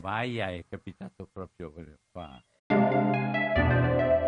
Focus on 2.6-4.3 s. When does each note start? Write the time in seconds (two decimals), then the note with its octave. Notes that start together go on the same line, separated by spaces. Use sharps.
2.70 C3 G#3 D4 F5
2.92 F5
3.14 G#5
3.34 E5
3.56 E2 B2 B3 D4 D5
3.71 C5
3.84 D5
3.99 E5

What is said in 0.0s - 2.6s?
Baia è capitato proprio qua,